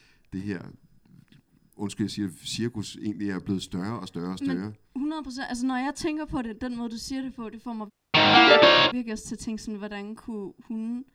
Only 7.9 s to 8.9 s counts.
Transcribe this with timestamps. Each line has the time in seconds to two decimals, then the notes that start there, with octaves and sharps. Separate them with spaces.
8.15 G#2 D#3
8.33 A#3 E4 F#5 G#5
8.47 G4 A4 D5
8.63 D#4 F4 C5 C#5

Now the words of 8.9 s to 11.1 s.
virkelig også til at tænke sådan, hvordan kunne hun